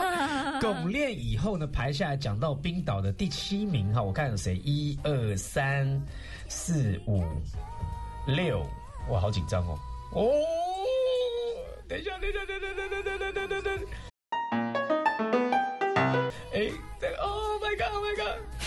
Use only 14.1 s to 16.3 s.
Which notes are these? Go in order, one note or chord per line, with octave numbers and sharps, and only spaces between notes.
A#5
A#2
C#5
D#4
A5
A3
B3
G5
G4
C2
B4